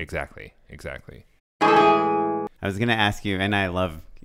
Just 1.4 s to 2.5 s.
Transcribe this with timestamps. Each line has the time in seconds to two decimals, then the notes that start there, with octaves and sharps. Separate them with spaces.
1.61 A2 E3 G#3 G#4
1.68 A4
1.76 G#4